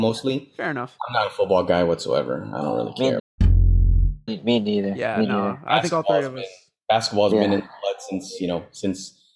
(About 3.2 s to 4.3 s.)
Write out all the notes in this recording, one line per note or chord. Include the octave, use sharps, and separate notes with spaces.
F1 D2